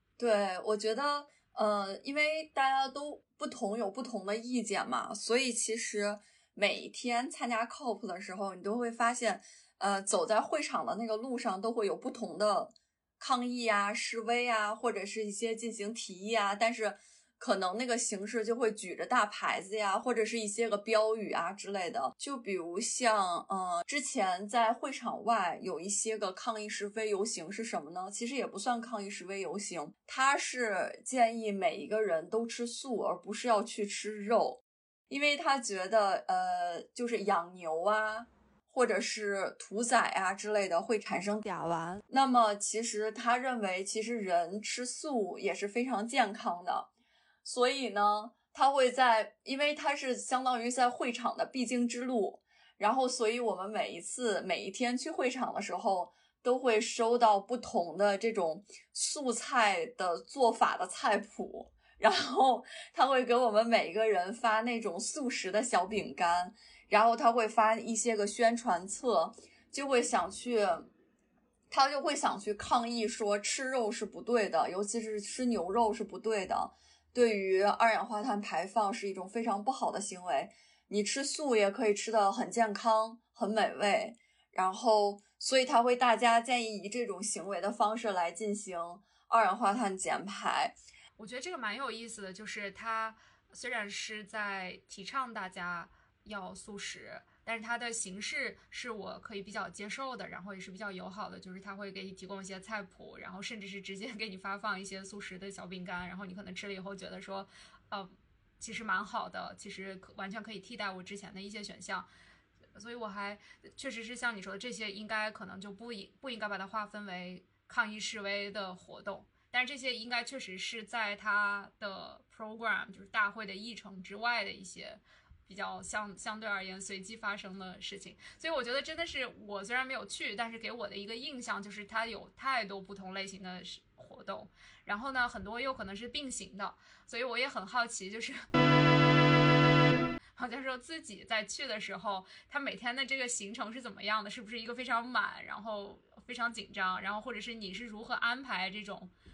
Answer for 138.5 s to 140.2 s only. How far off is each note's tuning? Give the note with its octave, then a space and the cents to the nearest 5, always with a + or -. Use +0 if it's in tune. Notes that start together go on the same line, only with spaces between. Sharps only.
D3 +0 B3 +25 E4 +30